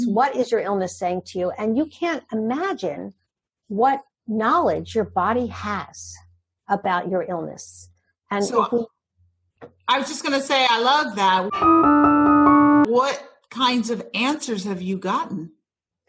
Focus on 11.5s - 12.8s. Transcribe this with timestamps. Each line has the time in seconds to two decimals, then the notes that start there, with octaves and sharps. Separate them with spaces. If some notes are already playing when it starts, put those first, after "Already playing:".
Already playing: D6
11.62 E4 D#6
11.83 D4 E6
12.04 E6
12.26 D#6
12.46 C#6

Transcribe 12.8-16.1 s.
What kinds of answers have you gotten?